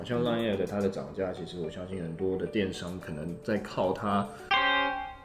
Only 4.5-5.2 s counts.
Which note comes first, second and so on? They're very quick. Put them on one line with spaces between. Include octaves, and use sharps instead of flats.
G4 C5 C#4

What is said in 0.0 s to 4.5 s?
像 Line 的它的涨价，其实我相信很多的电商可能在靠它